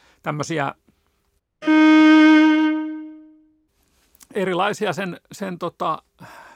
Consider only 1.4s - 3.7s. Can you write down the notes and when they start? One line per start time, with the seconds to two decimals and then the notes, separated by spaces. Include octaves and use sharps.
1.67 D#4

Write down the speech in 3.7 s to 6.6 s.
erilaisia sen, sen tota,